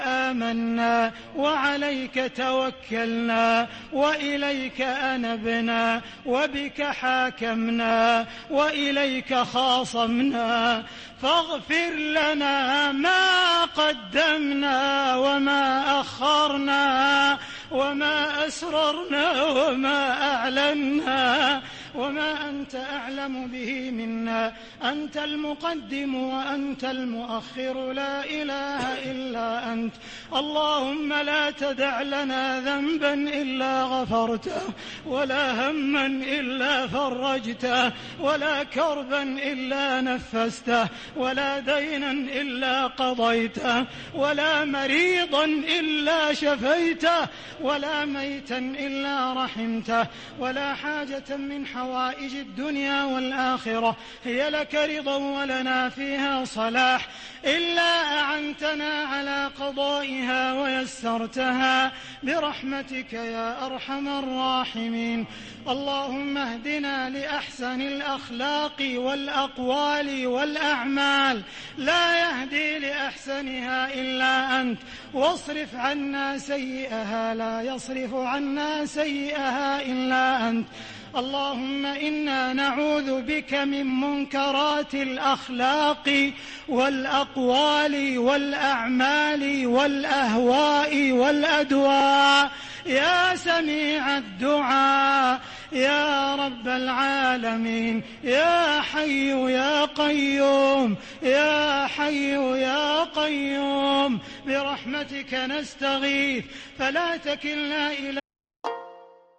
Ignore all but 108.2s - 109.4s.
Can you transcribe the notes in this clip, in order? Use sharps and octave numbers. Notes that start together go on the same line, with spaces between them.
F3 A#4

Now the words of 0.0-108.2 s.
آمنا وعليك توكلنا وإليك أنبنا وبك حاكمنا وإليك خاصمنا. فاغفر لنا ما قدمنا وما أخرنا وما أسررنا وما أعلنا وما أنت أعلم به منا. أنت المقدم وأنت المؤخر. لا إله إلا أنت. اللهم لا تدع لنا ذنبا إلا غفرته ولا هما إلا فرجته ولا كربا إلا نفسته ولا دينا إلا قضيته ولا مريضا إلا شفيته ولا ميتا إلا رحمته ولا حاجة من حوالي حوائج الدنيا والآخرة. هي لك رضا ولنا فيها صلاح. إلا أعنتنا على قضائها ويسرتها. برحمتك يا أرحم الراحمين. اللهم اهدنا لأحسن الأخلاق والأقوال والأعمال. لا يهدي لأحسنها إلا أنت. واصرف عنا سيئها. لا يصرف عنا سيئها إلا أنت. اللهم إنا نعوذ بك من منكرات الأخلاق والأقوال والأعمال والأهواء والأدواء. يا سميع الدعاء يا رب العالمين يا حي يا قيوم يا حي يا قيوم برحمتك نستغيث. فلا تكلنا إلى